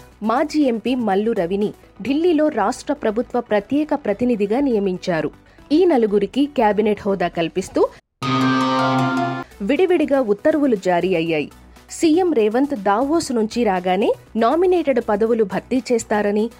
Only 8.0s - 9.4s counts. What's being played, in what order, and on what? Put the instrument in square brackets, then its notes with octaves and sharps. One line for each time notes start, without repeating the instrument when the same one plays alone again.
[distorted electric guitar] C3 [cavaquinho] D#6
[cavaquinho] C5
C6
F5
F4
F4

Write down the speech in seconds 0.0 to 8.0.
మాజీ ఎంపీ మల్లు రవిని ఢిల్లీలో రాష్ట్ర ప్రభుత్వ ప్రత్యేక ప్రతినిధిగా నియమించారు. ఈ నలుగురికి కేబినెట్ హోదా కల్పిస్తూ